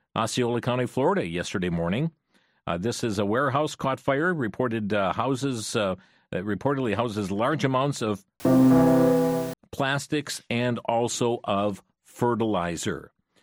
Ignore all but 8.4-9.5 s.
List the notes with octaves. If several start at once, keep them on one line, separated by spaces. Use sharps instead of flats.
C3
E3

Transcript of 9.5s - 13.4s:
plastics and also of fertilizer.